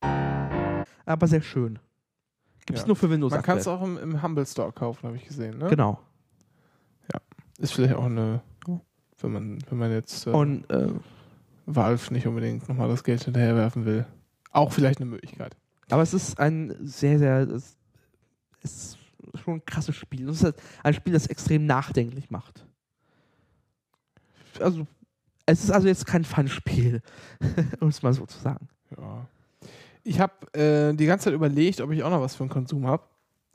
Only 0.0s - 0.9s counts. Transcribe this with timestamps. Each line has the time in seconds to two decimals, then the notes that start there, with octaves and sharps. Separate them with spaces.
0.02 C#2 C#3 F3 G5 A#5
0.50 G1 G2 F3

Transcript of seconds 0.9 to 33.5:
aber sehr schön. Gibt es Ja. nur für Windows Man kann es auch im, im Humble Store kaufen, habe ich gesehen. Ne? Genau. Ist vielleicht auch eine, wenn man, wenn man jetzt äh, Und äh, Valve nicht unbedingt nochmal das Geld hinterherwerfen will. Auch vielleicht eine Möglichkeit. Aber es ist ein sehr, sehr, es ist schon ein krasses Spiel. Es ist ein Spiel, das extrem nachdenklich macht. Also, es ist also jetzt kein Fun-Spiel, um es mal so zu sagen. Ja. Ich habe äh, die ganze Zeit überlegt, ob ich auch noch was für einen Konsum habe.